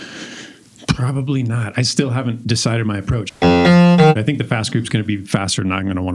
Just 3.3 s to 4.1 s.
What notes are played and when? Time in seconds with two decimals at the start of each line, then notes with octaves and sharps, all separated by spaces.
3.42 F2
3.65 F3
3.98 D#3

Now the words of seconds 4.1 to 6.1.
I think the fast group is going to be faster and not going to want